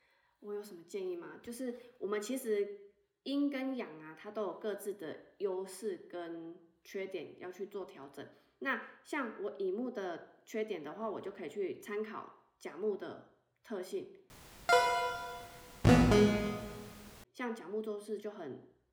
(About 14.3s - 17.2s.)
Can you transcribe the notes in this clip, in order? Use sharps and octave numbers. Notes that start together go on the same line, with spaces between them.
B4 F5
A1 A#2 B3
G#3